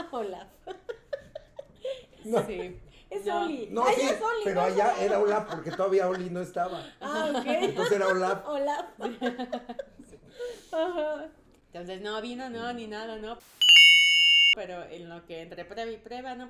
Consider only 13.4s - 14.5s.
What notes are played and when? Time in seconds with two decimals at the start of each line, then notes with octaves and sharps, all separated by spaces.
13.62 F#7
13.69 F7
13.76 C#7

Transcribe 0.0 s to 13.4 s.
Hola. Sí. Es No. Oli. No, Ay, sí, es Oli, pero ¿no? allá era Olaf porque todavía Oli no estaba. Ah, ok. Entonces era Olaf. Hola. Ajá. Entonces, no vino, no, ni nada, ¿no?